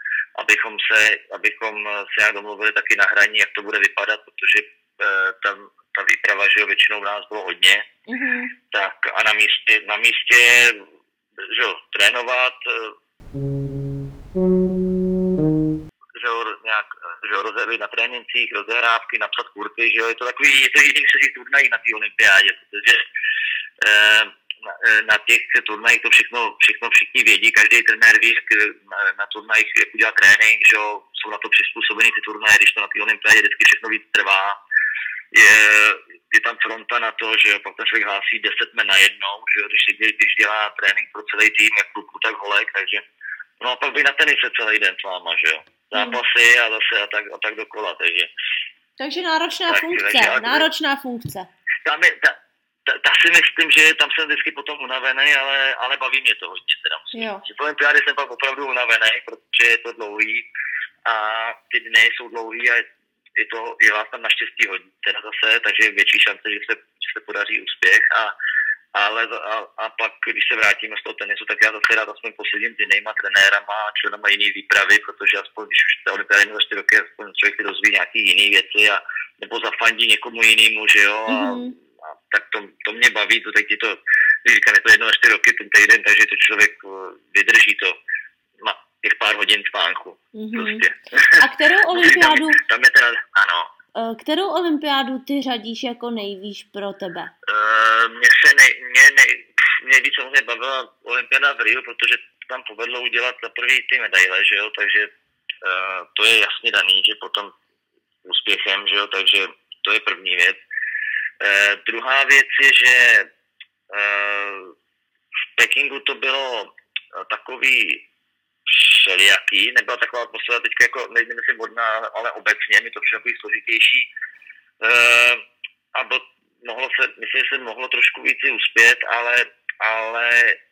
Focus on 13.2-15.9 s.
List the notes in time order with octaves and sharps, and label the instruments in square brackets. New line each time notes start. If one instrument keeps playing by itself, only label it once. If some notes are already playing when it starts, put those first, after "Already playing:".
[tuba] C#3
C#3
F#3
F#3
D#3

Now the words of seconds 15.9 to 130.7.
že jo, nějak, že jo, rozehry na trénincích, rozehrávky, napsat kurty, že jo, je to takový, je to jediný se těch turnají na té olympiádě, protože eh, na, na těch turnajích to všechno, všechno všichni vědí, každý trenér ví, jak na, na turnajích, jak udělá trénink, že jo, jsou na to přizpůsobeny ty turnaje, když to na té olympiádě vždycky všechno víc trvá. Je, je tam fronta na to, že pak ten člověk hlásí 10 men na jednou, že jo, když, když dělá trénink pro celý tým, jak kluku, tak holek, takže no a pak by na tenise celý den s váma, že jo. Zápasy a zase a tak, a tak dokola, takže. Takže náročná tak, funkce, takže, náročná funkce. Tam je, ta, ta, ta, si myslím, že tam jsem vždycky potom unavený, ale, ale baví mě to hodně. Teda musím. Jo. Olympiády jsem pak opravdu unavený, protože je to dlouhý a ty dny jsou dlouhý a je, to, je vás tam naštěstí hodně teda zase, takže je větší šance, že se, že se podaří úspěch a, ale a, a pak, když se vrátíme z toho tenisu, tak já zase rád aspoň posedím s jinýma trenérama, členama jiný výpravy, protože aspoň, když už ta olympiáda za 4 roky, aspoň člověk si dozví nějaký jiný věci a nebo zafandí někomu jinému, že jo, mm-hmm. a, a, tak to, to mě baví, to teď ti to, když říkám, je to jedno na 4 roky ten týden, takže to člověk eh, vydrží to, má těch pár hodin spánku, mm-hmm. prostě. A kterou olympiádu? tam je teda, ano. Eh, kterou olympiádu ty řadíš jako nejvíš pro tebe? Uh, mě se nej, mě, nej, mě nejvíc samozřejmě bavila olympiáda v Rio, protože tam povedlo udělat za prvý ty medaile, že jo, takže uh, to je jasně daný, že potom úspěchem, že jo, takže to je první věc. Uh, druhá věc je, že uh, v Pekingu to bylo takový všelijaký, nebyla taková atmosféra teď jako, nevím, jestli vodná, ale obecně, mi to přišlo takový složitější. E, a byl, mohlo se, myslím, že se mohlo trošku víc uspět, ale, ale